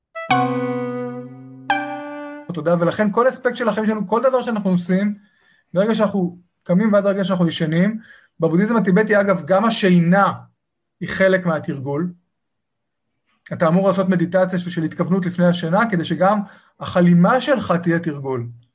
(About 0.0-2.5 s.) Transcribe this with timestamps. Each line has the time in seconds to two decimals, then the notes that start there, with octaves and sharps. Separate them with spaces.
0.16 E5
0.30 C3 B3 F#5 C#6
1.70 D4 G5